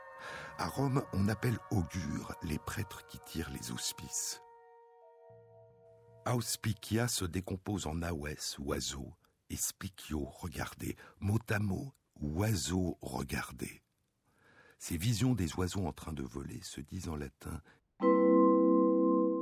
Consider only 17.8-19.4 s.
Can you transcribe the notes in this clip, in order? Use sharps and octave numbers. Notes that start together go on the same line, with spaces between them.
G3 A#3 C4 E4 B4 C6